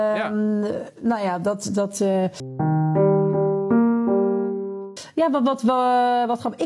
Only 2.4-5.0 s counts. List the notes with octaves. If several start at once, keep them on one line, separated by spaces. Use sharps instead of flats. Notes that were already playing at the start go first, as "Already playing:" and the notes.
Already playing: C3
D#3
G3
G3
A#3
G3